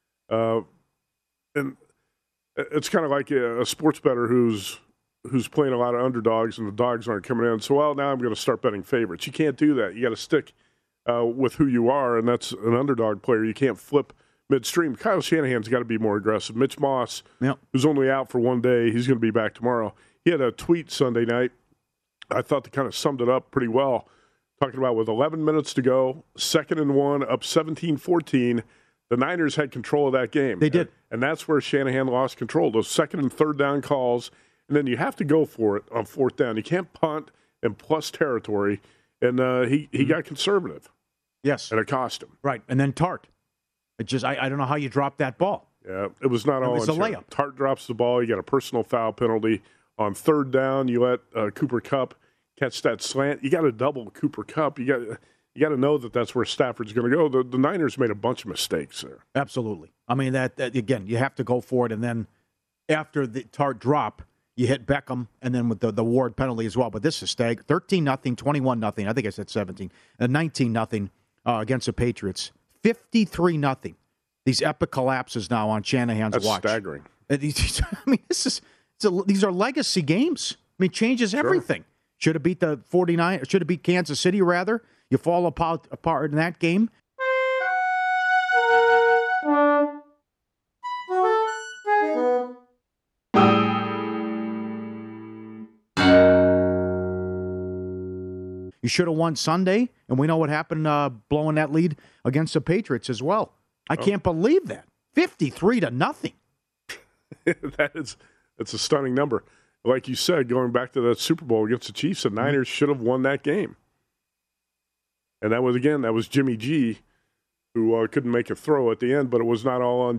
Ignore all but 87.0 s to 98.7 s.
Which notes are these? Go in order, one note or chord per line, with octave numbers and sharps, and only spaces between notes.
C5
F#5
A#4
D4
B5
F#4
A4
F#6
G#4
D#4
B3
A2 G3 G#4 G5 D#6 E6
F#2 D#4 F#5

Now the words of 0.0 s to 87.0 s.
Uh, and it's kind of like a, a sports bettor who's who's playing a lot of underdogs and the dogs aren't coming in. So, well, now I'm going to start betting favorites. You can't do that. You got to stick uh, with who you are, and that's an underdog player. You can't flip midstream. Kyle Shanahan's got to be more aggressive. Mitch Moss, Yep. who's only out for one day, he's going to be back tomorrow. He had a tweet Sunday night. I thought that kind of summed it up pretty well. Talking about with 11 minutes to go, second and one, up 17 14. The Niners had control of that game. They did. And that's where Shanahan lost control. Those second and third down calls. And then you have to go for it on fourth down. You can't punt in plus territory. And uh, he, he got conservative, Yes. and it cost him. Right. And then Tartt. It just I, I don't know how you drop that ball. Yeah, it was not all was a layup. Tartt drops the ball. You got a personal foul penalty on third down. You let uh, Cooper Kupp catch that slant. You got to double Cooper Kupp. You got you got to know that that's where Stafford's going to go. The, the Niners made a bunch of mistakes there. Absolutely. I mean that, that again, you have to go for it and then after the Tartt drop, you hit Beckham and then with the, the Ward penalty as well. But this is stag 13 nothing, 21 nothing. I think I said 17. And 19 nothing uh, against the Patriots. 53 nothing. These epic collapses now on Shanahan's That's watch. staggering. Uh, I mean, this is a, these are legacy games. I mean, it changes everything. Should have beat the 49, should have beat Kansas City rather. You fall apart, apart in that game.